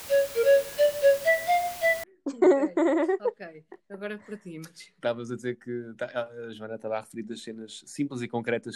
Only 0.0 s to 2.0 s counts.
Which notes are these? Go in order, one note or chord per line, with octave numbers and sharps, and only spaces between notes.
C#5
A#4
C#5
D5
C#5
E5
F5
E5